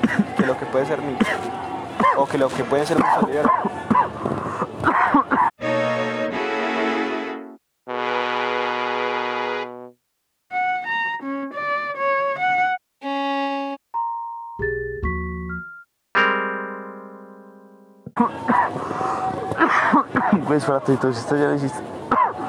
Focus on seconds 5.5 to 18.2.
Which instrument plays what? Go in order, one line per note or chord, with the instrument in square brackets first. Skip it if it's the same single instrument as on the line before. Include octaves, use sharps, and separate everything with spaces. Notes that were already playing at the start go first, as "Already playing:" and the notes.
[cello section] B2 A#3 D#4 A4 C#5
A#3 C#4 E4 F#4 G#4 A4
[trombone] B2 [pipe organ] G#4 A#4 B4
[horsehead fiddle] F#5
A#5
C#4
D5
C#5
F#5
[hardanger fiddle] C#4
[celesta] A#5 C6
[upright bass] B1 [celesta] G4 G#4 A6
[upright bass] D#2 F3 [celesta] F#4 C#6 B6
[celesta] F6
[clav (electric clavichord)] G3 G#3 C4 A#4